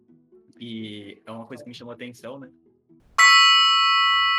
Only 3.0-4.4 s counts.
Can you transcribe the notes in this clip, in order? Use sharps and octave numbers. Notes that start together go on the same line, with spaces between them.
C#6 E6 B6